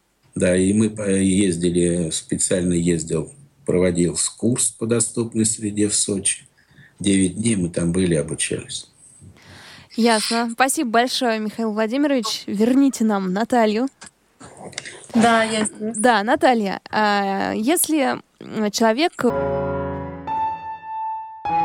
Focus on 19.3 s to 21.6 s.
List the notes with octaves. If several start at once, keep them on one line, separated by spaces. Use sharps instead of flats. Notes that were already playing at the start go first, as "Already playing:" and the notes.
Already playing: E2 C#3 F#3 B5
A5
E3 G#5